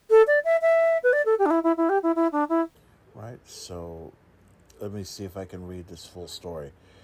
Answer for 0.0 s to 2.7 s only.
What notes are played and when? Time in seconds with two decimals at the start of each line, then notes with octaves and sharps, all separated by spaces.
0.10 A4
0.27 D5
0.45 E5
0.61 E5
1.03 B4
1.13 D5
1.25 A4
1.39 G4
1.46 D4
1.50 E4
1.63 E4
1.77 E4
1.89 G4
2.03 E4
2.15 E4
2.32 D4
2.49 E4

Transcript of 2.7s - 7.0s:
right? So let me see if I can read this full story.